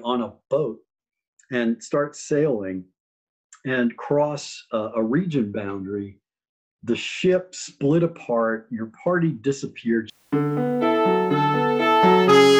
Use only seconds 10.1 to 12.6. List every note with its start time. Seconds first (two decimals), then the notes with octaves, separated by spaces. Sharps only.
10.32 D3
10.57 B3
10.81 E4 A4
11.05 F#3
11.30 D3 A4
11.54 B3
11.79 E4 A4
12.03 F#3
12.27 C#3 G#4